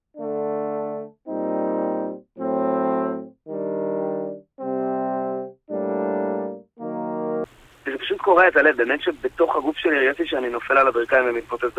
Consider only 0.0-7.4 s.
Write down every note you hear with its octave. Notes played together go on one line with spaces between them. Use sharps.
D3 A3 D4
A#2 G3 C4 D#4
A2 F#3 C4
D#3 G3 D4
C3 G3 C4
A2 G3 A#3 D4
D#3 F#3 A#3